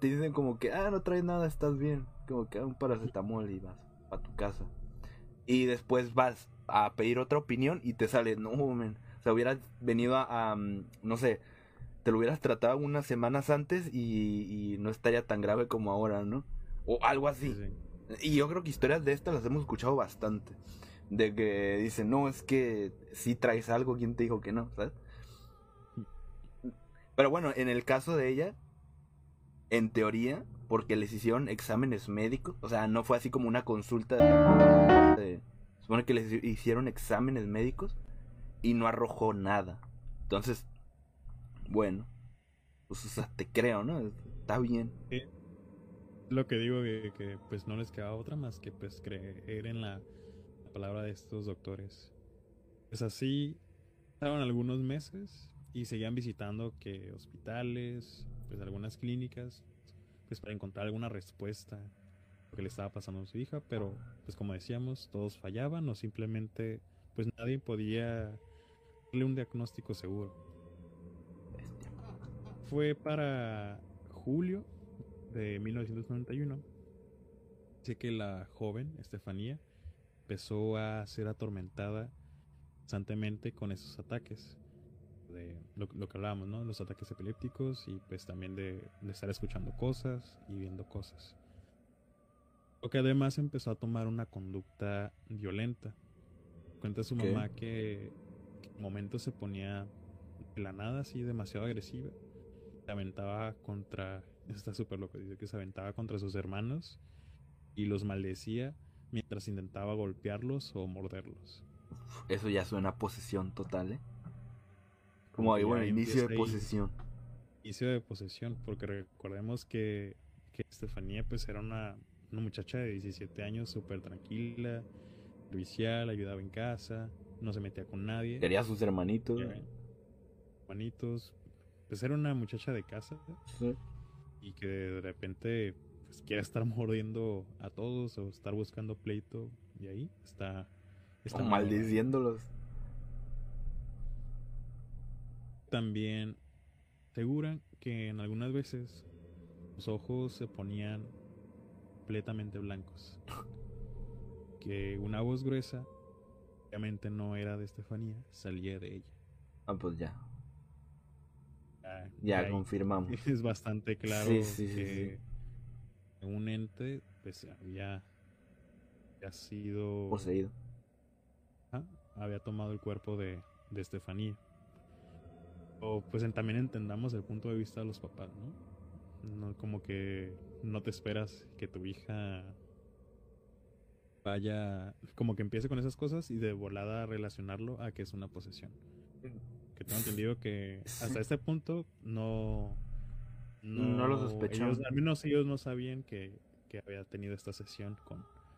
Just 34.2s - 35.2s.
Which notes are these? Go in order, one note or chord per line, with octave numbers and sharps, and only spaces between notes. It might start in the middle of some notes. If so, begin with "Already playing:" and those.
Already playing: D#2 D4
D4
D#3 F#3 A3
D4
D#2 F#4
D#4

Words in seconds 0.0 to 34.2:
te dicen como que, ah, no traes nada, estás bien. Como que ah, un paracetamol y vas a tu casa. Y después vas a pedir otra opinión y te sale, no, men. O sea, hubieras venido a, a, mm, no sé, te lo hubieras tratado unas semanas antes y, y no estaría tan grave como ahora, ¿no? O algo así. Sí, sí. Y yo creo que historias de estas las hemos escuchado bastante. De que dicen, no, es que si traes algo, ¿quién te dijo que no? ¿Sabes? Pero bueno, en el caso de ella, en teoría, porque les hicieron exámenes médicos, o sea, no fue así como una consulta